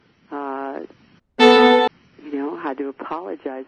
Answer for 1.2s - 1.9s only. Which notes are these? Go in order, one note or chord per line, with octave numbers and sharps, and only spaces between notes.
B3 A4